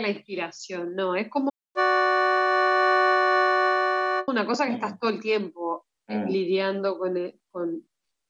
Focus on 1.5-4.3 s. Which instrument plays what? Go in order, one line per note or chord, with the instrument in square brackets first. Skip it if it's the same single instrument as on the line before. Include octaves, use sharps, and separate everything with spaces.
[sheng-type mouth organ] F#4 D5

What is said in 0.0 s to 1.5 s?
la inspiración, no, es como